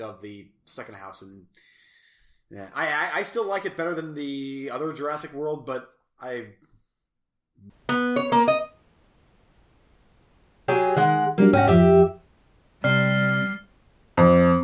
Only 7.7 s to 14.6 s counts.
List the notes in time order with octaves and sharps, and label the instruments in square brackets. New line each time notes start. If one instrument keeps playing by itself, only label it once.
[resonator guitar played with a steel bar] B3
C#5
A#3
D#5
[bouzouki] F#3 G4 G#4
[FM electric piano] D#3 [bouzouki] G#3 F#5
[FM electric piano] F#3 G3 D4 [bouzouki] A#3
[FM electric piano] G#2 G5 A#6 [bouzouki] C#4 F#4
[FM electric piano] F2 F3 [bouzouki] G4 E5
[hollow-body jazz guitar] C3 [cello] G3 [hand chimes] D5 [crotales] F6 C7
[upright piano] F2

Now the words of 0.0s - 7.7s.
of the a house, and yeah, I, I I still like it better than the other Jurassic World, but I.